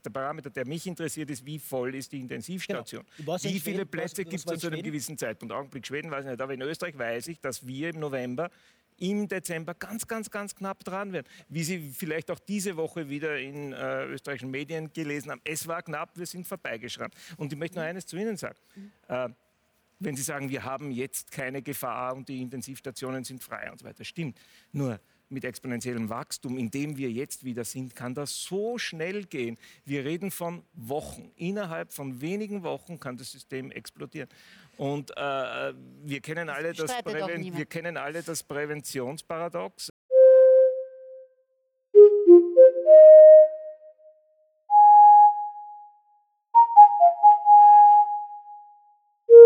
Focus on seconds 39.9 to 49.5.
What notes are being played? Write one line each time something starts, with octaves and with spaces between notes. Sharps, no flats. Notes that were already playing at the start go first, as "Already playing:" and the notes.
C5
G#4
F4
C5
D#5
G#5
A#5
G#5
F5
G#5
G#5
A#4